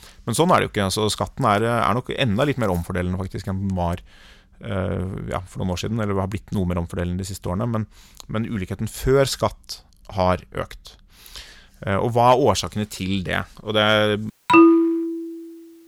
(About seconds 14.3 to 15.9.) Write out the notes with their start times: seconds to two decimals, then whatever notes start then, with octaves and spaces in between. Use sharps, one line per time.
14.50 E4 B5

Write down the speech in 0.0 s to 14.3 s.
Men sånn er det jo ikke. Altså, skatten er, er, nok enda litt mer omfordelende faktisk enn den var ja, for noen år siden, eller det har blitt noe mer omfordelende de siste årene. Men, men ulikheten før skatt har økt. Uh, og hva er årsakene til det? Og det